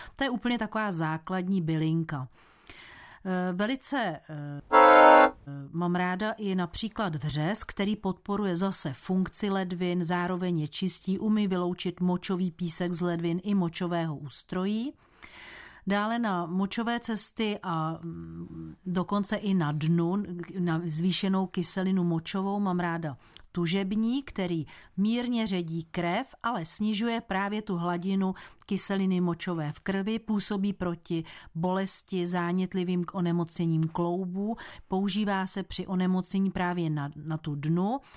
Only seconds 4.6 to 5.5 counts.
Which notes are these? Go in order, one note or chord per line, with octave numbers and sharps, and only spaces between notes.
C4 D#4 A4 B4 C#5 F5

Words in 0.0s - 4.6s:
To je úplně taková základní bylinka. Eh, velice eh,